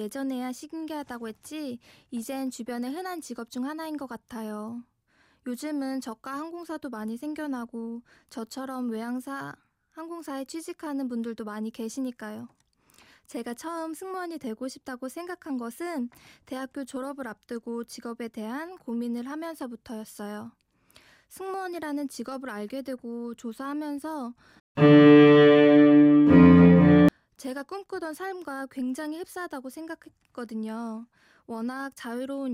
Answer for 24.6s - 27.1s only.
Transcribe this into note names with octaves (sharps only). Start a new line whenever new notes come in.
D3
F2 F3
D3